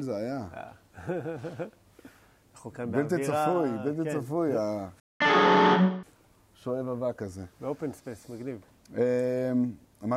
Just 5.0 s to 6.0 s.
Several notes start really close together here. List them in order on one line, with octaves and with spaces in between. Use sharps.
D4 A4 G#4 F#4 F#3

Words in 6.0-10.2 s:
השואב אבק הזה. ב open space, מגניב. אה, מה